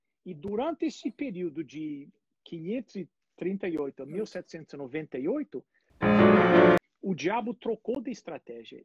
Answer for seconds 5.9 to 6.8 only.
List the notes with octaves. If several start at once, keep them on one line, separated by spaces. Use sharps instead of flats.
A#1 G#3
A#2 F#3 A3 D4
A#1 F3
A#2 F#3 A3 D4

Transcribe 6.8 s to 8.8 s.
o diabo trocou de estratégia.